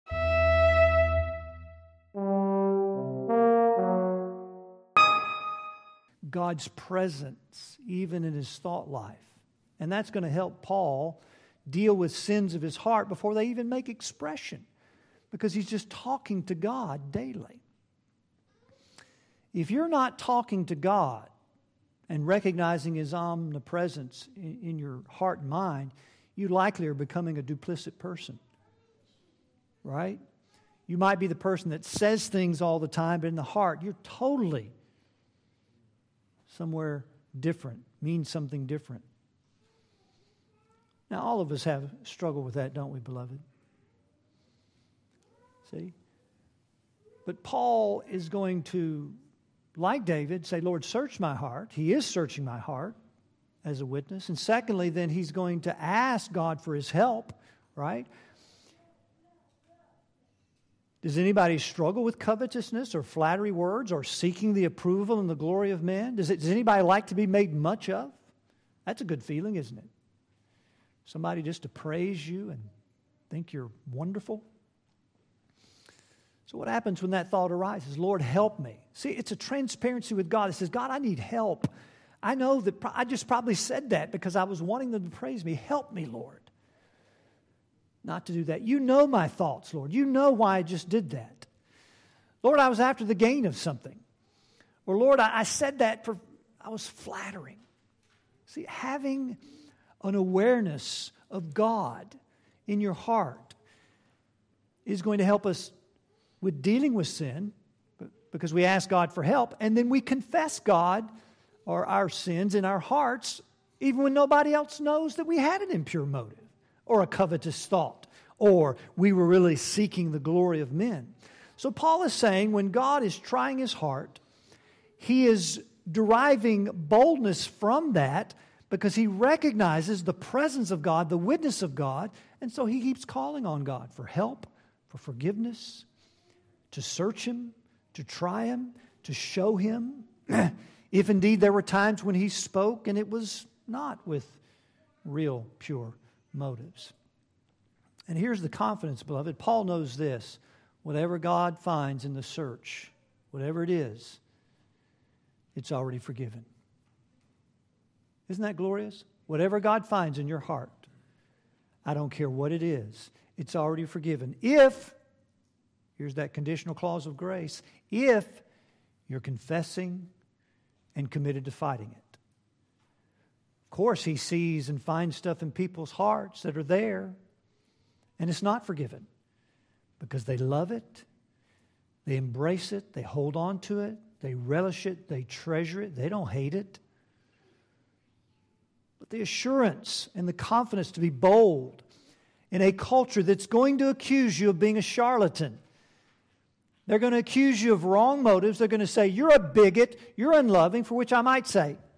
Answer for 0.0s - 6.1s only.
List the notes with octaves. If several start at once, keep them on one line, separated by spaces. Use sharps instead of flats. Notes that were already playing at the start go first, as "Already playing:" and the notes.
E2 E5
G3
C3
A#3
F#3
D#6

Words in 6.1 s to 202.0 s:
God's presence even in his thought life. And that's going to help Paul deal with sins of his heart before they even make expression because he's just talking to God daily. If you're not talking to God and recognizing his omnipresence in, your heart and mind, you likely are becoming a duplicit person. Right? You might be the person that says things all the time, but in the heart, you're totally somewhere different, means something different. Now, all of us have struggled with that, don't we, beloved? See? But Paul is going to like David, say, Lord, search my heart. He is searching my heart as a witness. And secondly, then he's going to ask God for his help, right? Does anybody struggle with covetousness or flattery words or seeking the approval and the glory of men? Does, it, does anybody like to be made much of? That's a good feeling, isn't it? Somebody just to praise you and think you're wonderful. So, what happens when that thought arises? Lord, help me. See, it's a transparency with God. It says, God, I need help. I know that I just probably said that because I was wanting them to praise me. Help me, Lord. Not to do that. You know my thoughts, Lord. You know why I just did that. Lord, I was after the gain of something. Or, Lord, I, I said that for, I was flattering. See, having an awareness of God in your heart is going to help us with dealing with sin because we ask God for help, and then we confess God or our sins in our hearts, even when nobody else knows that we had an impure motive or a covetous thought or we were really seeking the glory of men. So, Paul is saying when God is trying his heart, he is deriving boldness from that because he recognizes the presence of God, the witness of God, and so he keeps calling on God for help, for forgiveness, to search him, to try him, to show him. if indeed there were times when he spoke and it was not with real, pure motives. And here's the confidence, beloved. Paul knows this whatever God finds in the search, whatever it is, it's already forgiven. Isn't that glorious? Whatever God finds in your heart, I don't care what it is, it's already forgiven. If, here's that conditional clause of grace, if you're confessing and committed to fighting it. Of course, he sees and finds stuff in people's hearts that are there, and it's not forgiven because they love it, they embrace it, they hold on to it, they relish it, they treasure it, they don't hate it. But the assurance and the confidence to be bold in a culture that's going to accuse you of being a charlatan. They're going to accuse you of wrong motives. They're going to say, You're a bigot, you're unloving, for which I might say,